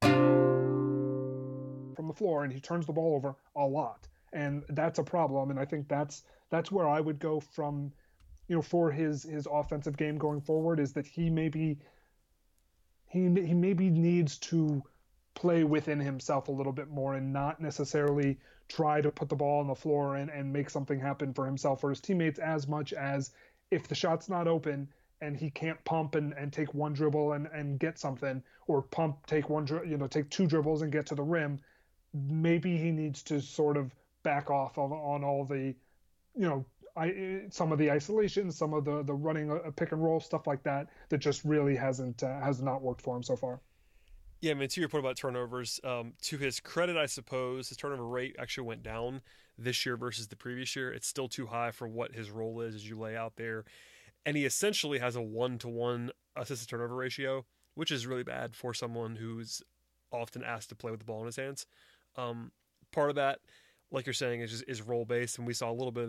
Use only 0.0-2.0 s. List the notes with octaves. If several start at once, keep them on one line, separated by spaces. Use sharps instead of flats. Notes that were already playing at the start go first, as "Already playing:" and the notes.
C3 D4 F4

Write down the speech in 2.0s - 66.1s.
from the floor, and he turns the ball over a lot, and that's a problem. And I think that's that's where I would go from, you know, for his his offensive game going forward is that he maybe he he maybe needs to play within himself a little bit more and not necessarily try to put the ball on the floor and, and make something happen for himself or his teammates as much as if the shot's not open and he can't pump and, and take one dribble and, and get something or pump take one you know take two dribbles and get to the rim maybe he needs to sort of back off on, on all the you know I, some of the isolation, some of the the running a pick and roll stuff like that that just really hasn't uh, has not worked for him so far. Yeah, I mean, to your point about turnovers, um, to his credit, I suppose his turnover rate actually went down this year versus the previous year. It's still too high for what his role is, as you lay out there, and he essentially has a one to one assist to turnover ratio, which is really bad for someone who's often asked to play with the ball in his hands. Um, part of that, like you're saying, is just, is role based, and we saw a little bit of